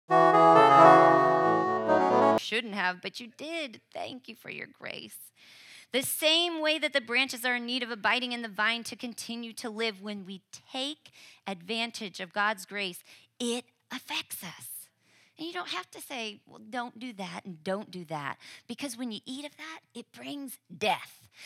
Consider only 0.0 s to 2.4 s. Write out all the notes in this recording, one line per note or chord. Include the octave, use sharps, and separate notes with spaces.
E3 F#4
E3 G#4
C#3 A4
G#4
E3 E4
F#4
C#3
E3
A2
A2
F#3 D#4
C#4
A2 B3
C#4